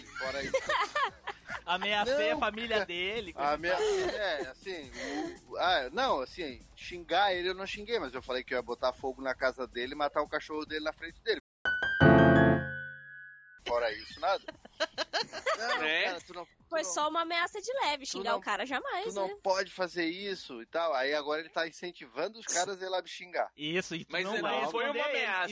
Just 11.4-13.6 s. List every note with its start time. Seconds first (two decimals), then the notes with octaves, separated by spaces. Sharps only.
11.65 F#6
11.83 G6
12.01 F2 C#3 E3 A3 F#6
12.18 G6
12.36 G#6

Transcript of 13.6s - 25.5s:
Fora isso, nada. Não, É? cara, tu não, tu Foi não- só uma ameaça de leve, xingar não- o cara tu jamais, né? não pode fazer isso e tal. Aí agora ele tá incentivando os caras a ir lá me xingar. Isso, e tu Mas não não, vai foi responder. uma ameaça.